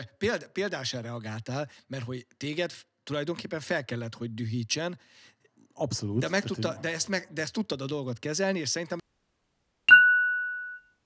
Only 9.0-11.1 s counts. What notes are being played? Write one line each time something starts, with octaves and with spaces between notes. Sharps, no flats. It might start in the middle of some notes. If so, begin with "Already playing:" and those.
F#6 F7